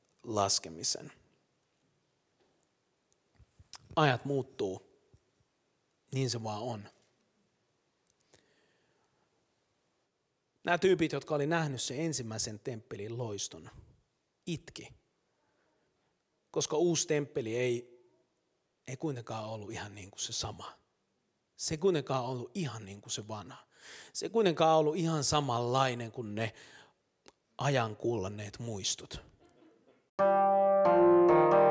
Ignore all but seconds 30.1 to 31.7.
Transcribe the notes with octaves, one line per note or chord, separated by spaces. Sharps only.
G3
F3
D#3
G3